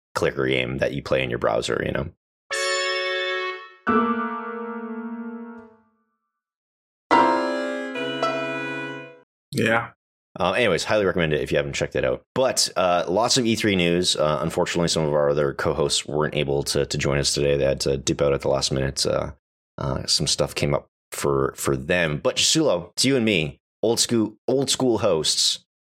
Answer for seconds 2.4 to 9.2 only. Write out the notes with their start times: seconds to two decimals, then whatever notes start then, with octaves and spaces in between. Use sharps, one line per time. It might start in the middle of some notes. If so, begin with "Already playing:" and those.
2.51 F#4 A4 C#5 A6
3.87 A3 A#3 D6 E6 F#6
7.11 C4 E4 F4 G#4 D5 A#5 F6 B6
7.95 C#3 E4 B4
8.23 E5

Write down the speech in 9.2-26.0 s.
Yeah. uh, anyways, highly recommend it if you haven't checked it out. But uh, lots of E3 news. Uh, unfortunately, some of our other co-hosts weren't able to to join us today. They had to dip out at the last minute. Uh, uh, some stuff came up for for them. But Jasulo, it's you and me, old school old school hosts